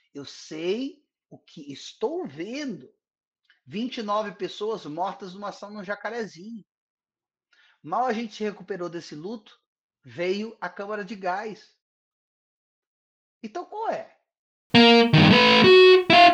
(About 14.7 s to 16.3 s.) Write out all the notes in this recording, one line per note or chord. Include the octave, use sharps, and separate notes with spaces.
A#3
G2 D#3
A3 B4
F#4
E4 F5